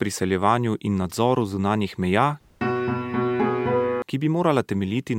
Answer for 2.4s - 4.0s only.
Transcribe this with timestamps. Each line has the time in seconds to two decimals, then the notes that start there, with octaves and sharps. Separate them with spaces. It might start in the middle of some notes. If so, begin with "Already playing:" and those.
2.61 B2 F#4
2.88 B2
3.14 B2
3.40 B2 G#4
3.65 B2 B4